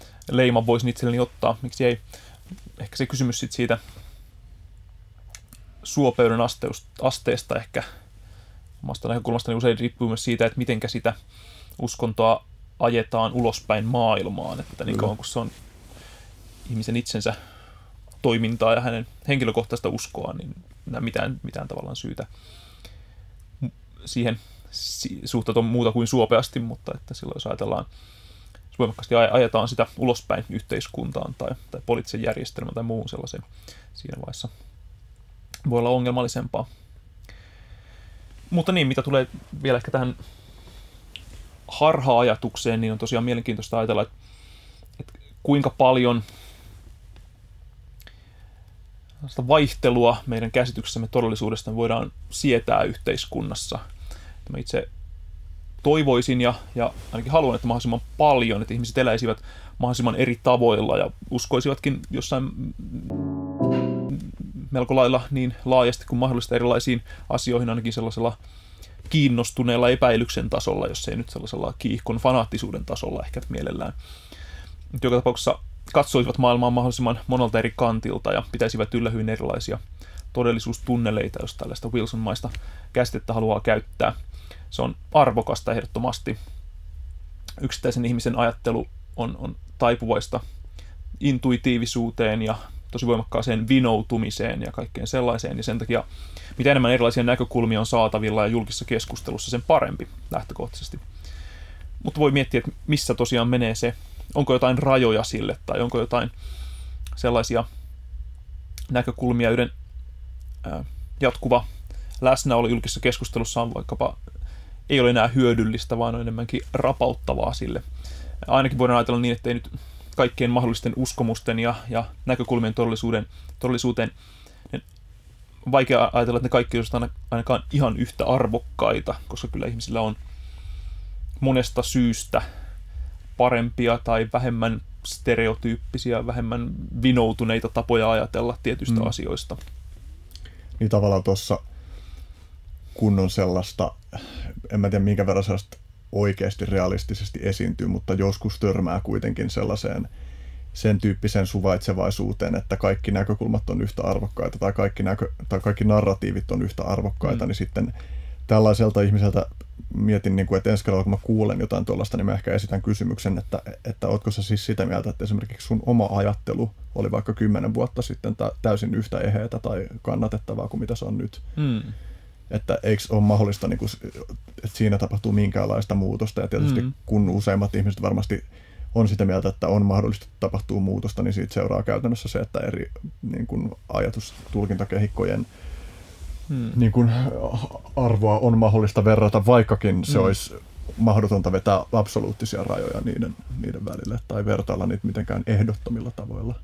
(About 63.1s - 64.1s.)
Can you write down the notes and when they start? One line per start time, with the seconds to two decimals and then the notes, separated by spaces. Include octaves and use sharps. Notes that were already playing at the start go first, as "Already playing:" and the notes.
Already playing: F#2 D3 A3
63.59 B2 G3 C4 E4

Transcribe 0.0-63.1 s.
leiman voisin itselleni ottaa. Miksi ei? Ehkä se kysymys sit siitä suopeuden asteesta ehkä omasta näkökulmastani usein riippuu myös siitä, että miten sitä uskontoa ajetaan ulospäin maailmaan, että niin kauan kun se on ihmisen itsensä toimintaa ja hänen henkilökohtaista uskoa, niin mitään, mitään tavallaan syytä siihen suhtautua muuta kuin suopeasti, mutta että silloin jos ajatellaan, voimakkaasti ajetaan sitä ulospäin yhteiskuntaan tai, tai poliittisen järjestelmän tai muun sellaisen siinä vaiheessa voi olla ongelmallisempaa. Mutta niin, mitä tulee vielä ehkä tähän harha-ajatukseen, niin on tosiaan mielenkiintoista ajatella, että, että kuinka paljon vaihtelua meidän käsityksessämme todellisuudesta voidaan sietää yhteiskunnassa. Mä itse toivoisin ja, ja ainakin haluan, että mahdollisimman paljon, että ihmiset eläisivät mahdollisimman eri tavoilla ja uskoisivatkin jossain